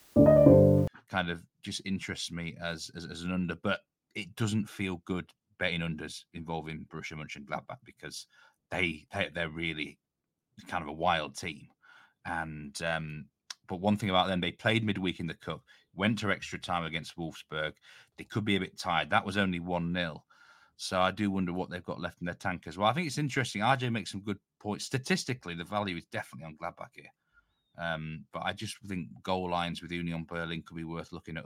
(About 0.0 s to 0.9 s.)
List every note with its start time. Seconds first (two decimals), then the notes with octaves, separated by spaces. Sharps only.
0.16 D2 D3 D5
0.26 D#5
0.36 D5
0.46 G2 D3 C5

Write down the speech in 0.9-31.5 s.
kind of just interest me as, as, as an under, but it doesn't feel good betting unders involving Borussia Mönchengladbach because they, they they're really kind of a wild team. And um, but one thing about them, they played midweek in the cup, went to extra time against Wolfsburg. They could be a bit tired. That was only one 0 so I do wonder what they've got left in their tank as well. I think it's interesting. RJ makes some good points. Statistically, the value is definitely on Gladbach here. Um, but I just think goal lines with Union Berlin could be worth looking at